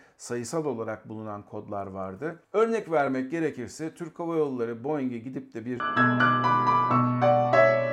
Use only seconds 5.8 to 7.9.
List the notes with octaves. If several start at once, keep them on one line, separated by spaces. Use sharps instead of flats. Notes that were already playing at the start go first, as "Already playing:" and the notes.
Already playing: D6 E6 F#6 G#6
B2 E6 G#6
D6 F#6
B5 D6
B5 D6
B2 C#6 E6
D5 F#5
C#5 E5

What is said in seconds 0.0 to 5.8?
sayısal olarak bulunan kodlar vardı. Örnek vermek gerekirse Türk Hava Yolları Boeing'e gidip de bir